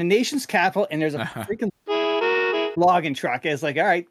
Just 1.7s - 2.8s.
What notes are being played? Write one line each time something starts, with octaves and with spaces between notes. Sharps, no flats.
E4 G#4
F#4 A#4
E4 G#4